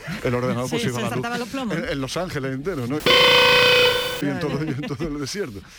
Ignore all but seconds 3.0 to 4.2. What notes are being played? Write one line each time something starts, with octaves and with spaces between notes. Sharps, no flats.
B4 C5